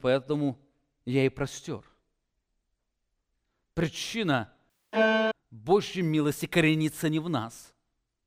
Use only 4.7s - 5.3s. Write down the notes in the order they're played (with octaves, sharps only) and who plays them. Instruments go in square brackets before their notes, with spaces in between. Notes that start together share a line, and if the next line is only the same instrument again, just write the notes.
[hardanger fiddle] A3